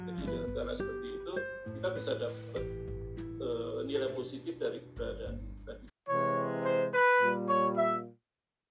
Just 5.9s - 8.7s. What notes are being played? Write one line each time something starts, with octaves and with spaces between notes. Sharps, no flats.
C3 E3 G#3 C#5
C5
B4
A#2 G3
C#5
E5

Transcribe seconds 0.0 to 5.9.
Jadi dengan cara seperti itu kita bisa dapat uh, nilai positif dari keberadaan tadi